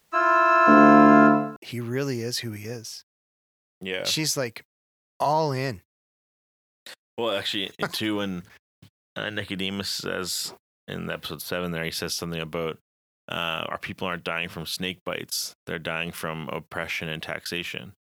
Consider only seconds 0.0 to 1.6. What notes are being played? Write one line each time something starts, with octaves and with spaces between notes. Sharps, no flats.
E4 F4 E6
D2 F5